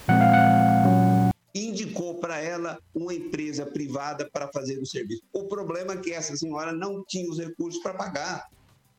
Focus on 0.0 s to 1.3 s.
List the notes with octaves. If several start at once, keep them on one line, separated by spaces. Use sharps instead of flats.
A#2 F3 G#3 C4 F#5
F5
F#5
A#2 F#3 C#4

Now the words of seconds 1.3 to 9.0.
indicou para ela uma empresa privada para fazer o serviço. O problema é que essa senhora não tinha os recursos para pagar.